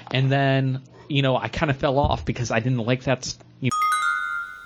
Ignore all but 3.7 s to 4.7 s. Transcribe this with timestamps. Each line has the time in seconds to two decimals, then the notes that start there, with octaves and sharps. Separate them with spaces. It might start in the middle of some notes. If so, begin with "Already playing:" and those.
3.71 D#6
3.82 C7
3.92 F#6
4.02 F6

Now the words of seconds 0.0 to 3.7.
and then you know I kind of fell off because I didn't like that you